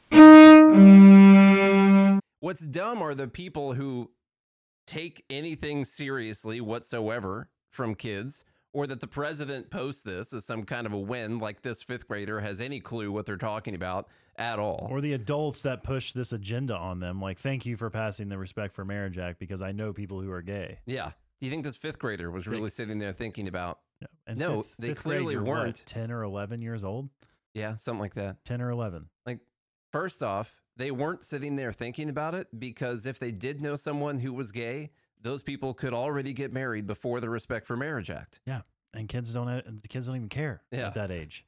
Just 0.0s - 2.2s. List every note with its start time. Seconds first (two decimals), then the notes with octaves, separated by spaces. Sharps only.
0.14 D#4
0.72 G3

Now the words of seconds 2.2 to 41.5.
What's dumb are the people who take anything seriously whatsoever from kids, or that the president posts this as some kind of a win, like this fifth grader has any clue what they're talking about at all. Or the adults that push this agenda on them, like, thank you for passing the Respect for Marriage Act because I know people who are gay. yeah. Do you think this fifth grader was really sitting there thinking about, Yeah. And No, fifth- they fifth clearly you're what, weren't. 10 or 11 years old? yeah, something like that? 10 or 11. Like, first off, they weren't sitting there thinking about it because if they did know someone who was gay, those people could already get married before the Respect for Marriage Act. Yeah. And kids don't, and the kids don't even care Yeah. at that age.